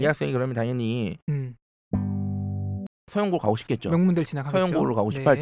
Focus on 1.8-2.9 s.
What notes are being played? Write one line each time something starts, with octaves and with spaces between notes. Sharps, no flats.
G2 D3 G3 B3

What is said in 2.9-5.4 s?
서영고 가고 싶겠죠. 명문대를 진학하겠죠. 서영고로 가고 싶어 할 네.